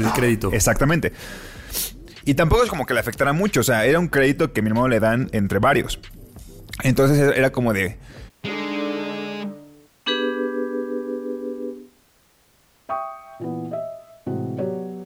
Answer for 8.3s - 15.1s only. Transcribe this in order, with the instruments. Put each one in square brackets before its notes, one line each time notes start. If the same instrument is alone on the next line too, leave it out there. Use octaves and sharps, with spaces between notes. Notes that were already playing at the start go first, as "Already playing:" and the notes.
[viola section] D3 D#4 [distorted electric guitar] G#3
[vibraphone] B3 D4 G4 G#4 B4
[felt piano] E5 G5 C#6 D#6
A#2 E3 B3
D#5 E5
A2 C3 E3 G#3 F#4
F#3 B3 F#4 G4 C#5 D5